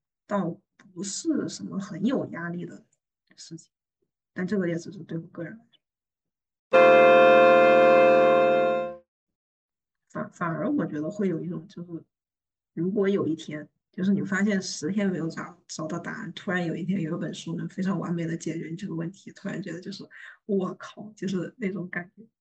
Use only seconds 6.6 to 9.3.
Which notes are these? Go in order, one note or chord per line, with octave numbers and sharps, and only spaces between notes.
D#2 A3 F4 C5